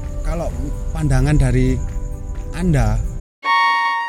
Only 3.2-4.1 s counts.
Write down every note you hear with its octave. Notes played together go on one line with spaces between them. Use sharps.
A#5 C#6